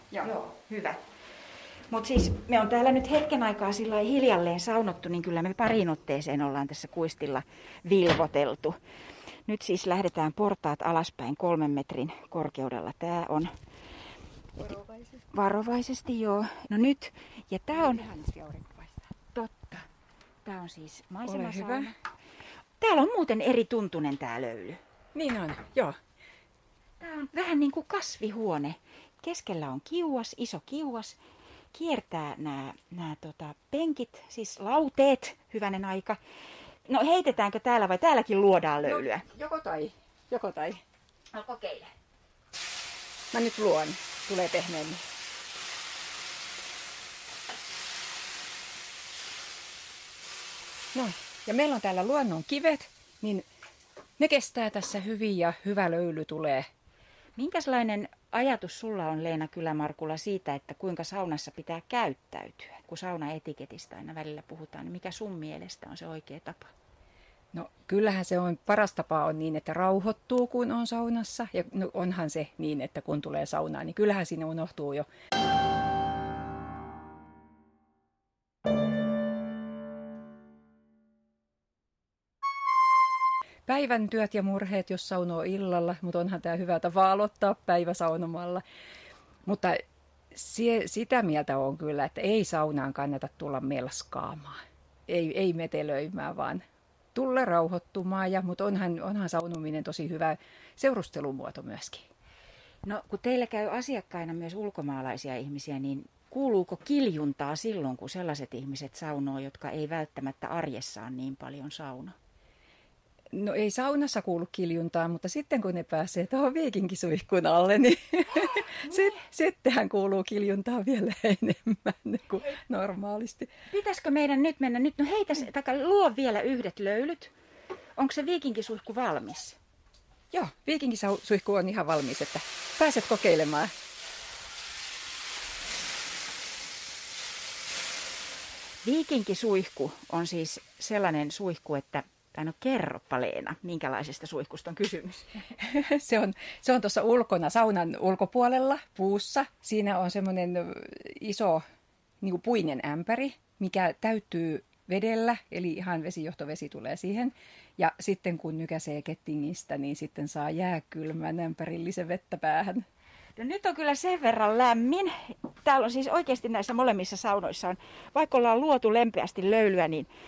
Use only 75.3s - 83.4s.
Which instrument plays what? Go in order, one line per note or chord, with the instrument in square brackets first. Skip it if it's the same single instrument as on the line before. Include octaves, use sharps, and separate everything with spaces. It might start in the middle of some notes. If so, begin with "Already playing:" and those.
[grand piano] A1 D#2 [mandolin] G5
[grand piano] D2 D5
[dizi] C#6
C6